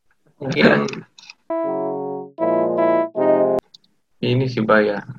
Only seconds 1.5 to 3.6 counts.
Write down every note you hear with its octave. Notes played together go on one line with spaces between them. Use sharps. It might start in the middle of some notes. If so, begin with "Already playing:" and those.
Already playing: E4
C#3 F#3
A#2 F3 G#3 E4
E4
C3 F3 G#3 D#4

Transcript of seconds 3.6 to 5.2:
ini sih Pak ya